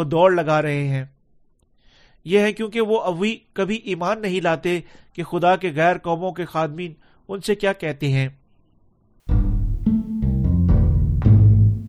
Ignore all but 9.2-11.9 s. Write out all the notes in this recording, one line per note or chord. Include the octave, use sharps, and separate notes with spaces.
D1 G1
A3
C2
F2
E1 A1 D2
A1 G#2 B2 A3